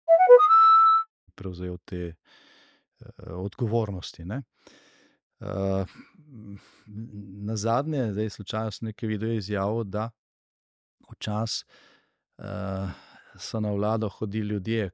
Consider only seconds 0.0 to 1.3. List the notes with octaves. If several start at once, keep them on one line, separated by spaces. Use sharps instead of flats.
E5
F#5
B4
D#6
E6